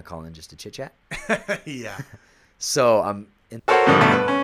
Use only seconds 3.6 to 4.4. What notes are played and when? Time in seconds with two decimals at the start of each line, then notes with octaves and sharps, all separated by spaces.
3.68 F#4 A4 A#4 C5 C#5 F#5
3.86 F2 G#2 D3 D#3 G3
4.00 G2 B2 D3 G3 A3
4.12 B4
4.28 C#4